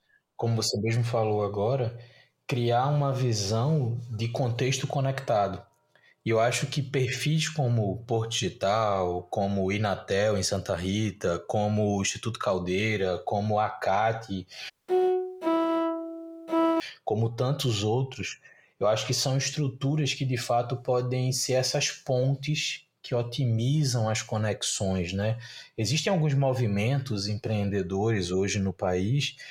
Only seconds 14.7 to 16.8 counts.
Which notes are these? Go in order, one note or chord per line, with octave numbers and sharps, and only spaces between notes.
F#4
E4
E4